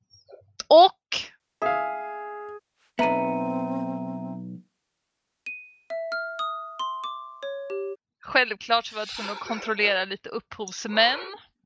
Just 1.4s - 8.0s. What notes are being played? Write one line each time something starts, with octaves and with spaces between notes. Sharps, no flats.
G#4 E5 F5
B1 B3 C4 E5 A#5 D#7
D#7
E5
F6
D#6
C6
D6
C#5
G4